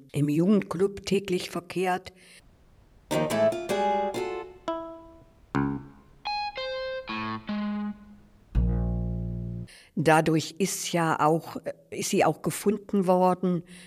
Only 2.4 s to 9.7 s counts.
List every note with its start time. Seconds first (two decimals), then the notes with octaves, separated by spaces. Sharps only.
3.11 D#2 D#3 F3 D#4
3.30 A2 E3 G#3 A3 E4 A4
3.52 F4
3.69 G3 G#3 F#4 G#4
4.14 F4 F#4 A4
4.68 E4
5.55 C#2
6.27 G#5
6.57 C5
7.09 A2
7.49 G#3
8.55 A#1